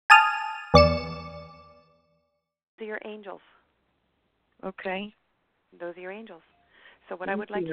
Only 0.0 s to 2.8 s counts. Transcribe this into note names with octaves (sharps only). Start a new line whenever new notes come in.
G#5 A5 D#6 F6
E2 D5 C#7 E7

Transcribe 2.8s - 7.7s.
are your angels. Okay. Those are your angels. So what I would like you.